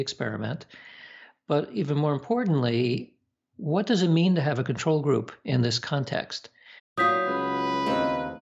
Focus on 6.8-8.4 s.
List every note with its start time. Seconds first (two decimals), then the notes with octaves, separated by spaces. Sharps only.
6.98 A#2 F#3 F4 D#6 G6 B6
7.27 C#2 B4
7.86 D#2 C4 D#4